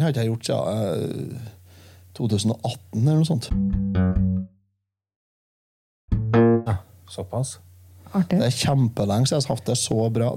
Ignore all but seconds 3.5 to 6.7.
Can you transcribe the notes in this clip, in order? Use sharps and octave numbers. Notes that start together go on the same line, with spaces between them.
G2
G2
F#2
F#2
A2
A#2